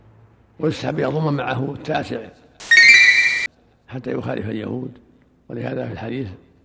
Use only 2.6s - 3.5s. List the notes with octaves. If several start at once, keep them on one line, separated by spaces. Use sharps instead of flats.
A#6
C#7
C7
D7
B6